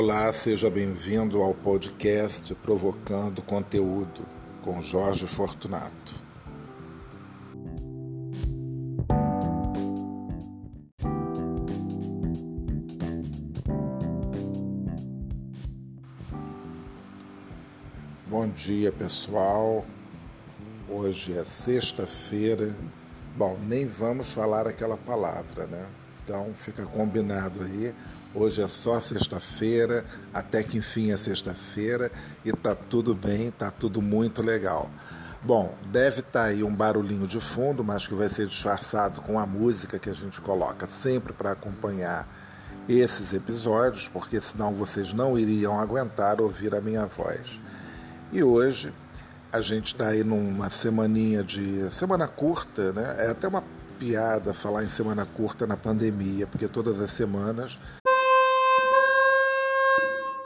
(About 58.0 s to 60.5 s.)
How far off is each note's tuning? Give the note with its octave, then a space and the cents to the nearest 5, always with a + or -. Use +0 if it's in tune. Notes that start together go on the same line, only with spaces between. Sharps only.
C5 -5
C5 +40